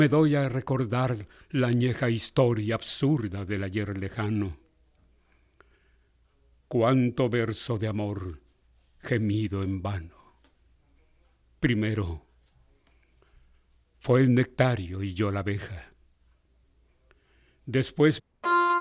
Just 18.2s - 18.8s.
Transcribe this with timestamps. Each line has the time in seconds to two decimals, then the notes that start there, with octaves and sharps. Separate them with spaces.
18.44 F4